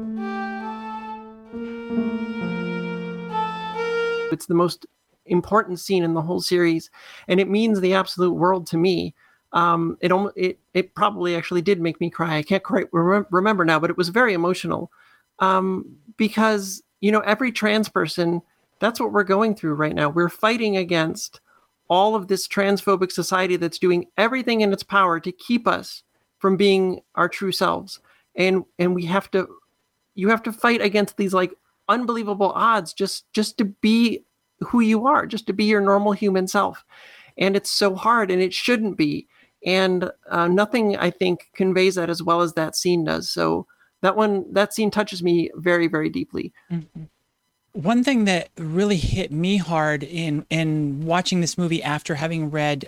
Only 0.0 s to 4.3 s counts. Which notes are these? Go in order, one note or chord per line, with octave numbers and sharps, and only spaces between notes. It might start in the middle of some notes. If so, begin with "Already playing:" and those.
Already playing: A3
G4
A4
A#3 A#4
A#3
A3
F3
A4
A#4